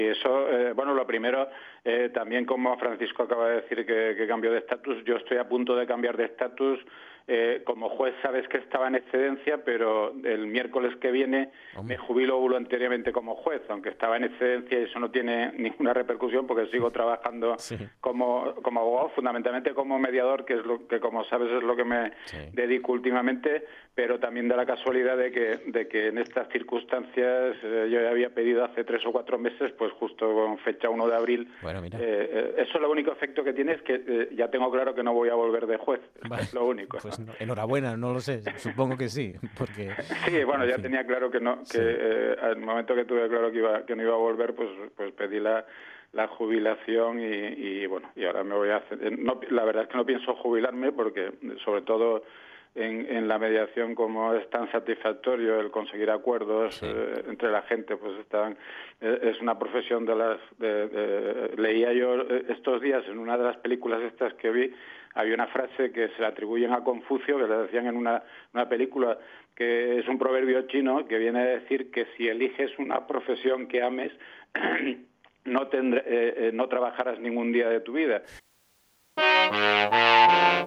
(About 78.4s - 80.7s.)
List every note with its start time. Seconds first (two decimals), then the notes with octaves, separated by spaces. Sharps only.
79.18 F#3 D#4
79.50 G#2
79.91 A#2 A5
80.26 F#2 D3 F3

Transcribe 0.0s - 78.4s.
eso, eh, bueno, lo primero, eh, también como Francisco acaba de decir que, que cambió de estatus, yo estoy a punto de cambiar de estatus eh, como juez sabes que estaba en excedencia, pero el miércoles que viene me jubilo voluntariamente como juez, aunque estaba en excedencia y eso no tiene ninguna repercusión porque sigo trabajando como, como abogado, fundamentalmente como mediador, que es lo que como sabes es lo que me dedico últimamente, pero también da la casualidad de que, de que en estas circunstancias eh, yo había pedido hace tres o cuatro meses después justo con fecha 1 de abril. Bueno, mira. Eh, eso lo único efecto que tiene es que ya tengo claro que no voy a volver de juez. Es lo único. Pues enhorabuena, no lo sé, supongo que sí, porque... Sí, bueno, ya tenía claro que no, que al momento que tuve claro que, iba, que no iba a volver, pues, pues pedí la la jubilación y, bueno y ahora me voy a hacer no, la verdad es que no pienso jubilarme porque sobre todo en, la mediación como es tan satisfactorio el conseguir acuerdos eh, entre la gente pues están eh, es una profesión de las de, leía yo eh, estos días en una de las películas estas que vi había una frase que se le atribuyen a Confucio que le decían en una, una película que es un proverbio chino que viene a decir que si eliges una profesión que ames no, tendré, eh, eh, no trabajarás ningún día de tu vida.